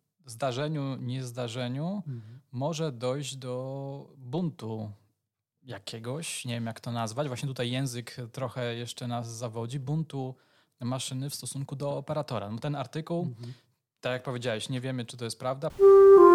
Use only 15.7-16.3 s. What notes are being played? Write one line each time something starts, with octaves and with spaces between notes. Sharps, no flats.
G4
F4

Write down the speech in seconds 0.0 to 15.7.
zdarzeniu, niezdarzeniu mhm. może dojść do buntu jakiegoś, nie wiem jak to nazwać, właśnie tutaj język trochę jeszcze nas zawodzi, buntu maszyny w stosunku do operatora. No ten artykuł mhm tak jak powiedziałeś, nie wiemy, czy to jest prawda.